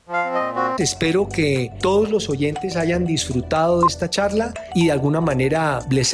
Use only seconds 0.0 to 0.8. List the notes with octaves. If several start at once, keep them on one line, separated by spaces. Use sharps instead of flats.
F3
F5
C4
D#5
A#2
C4 F#4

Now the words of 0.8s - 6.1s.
Espero que todos los oyentes hayan disfrutado de esta charla y de alguna manera les